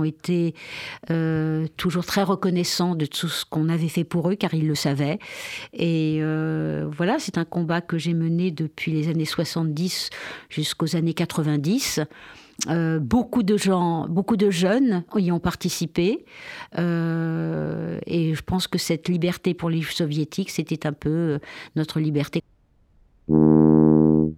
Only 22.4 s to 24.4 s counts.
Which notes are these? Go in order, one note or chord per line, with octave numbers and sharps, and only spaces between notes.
D#2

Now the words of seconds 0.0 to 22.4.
ont été euh, toujours très reconnaissants de tout ce qu'on avait fait pour eux, car ils le savaient. Et euh, voilà, c'est un combat que j'ai mené depuis les années 70 jusqu'aux années 90. Euh, beaucoup de gens, beaucoup de jeunes y ont participé. Euh, et je pense que cette liberté pour les soviétiques, c'était un peu euh, notre liberté